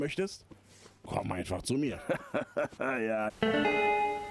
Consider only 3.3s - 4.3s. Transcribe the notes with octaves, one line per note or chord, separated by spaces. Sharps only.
A3
D4
G#4